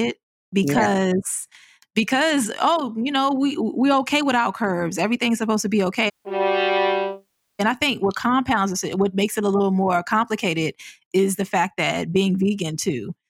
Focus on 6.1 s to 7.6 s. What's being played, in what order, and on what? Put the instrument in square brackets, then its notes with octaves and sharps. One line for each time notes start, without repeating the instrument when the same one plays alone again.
[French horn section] G3 F#4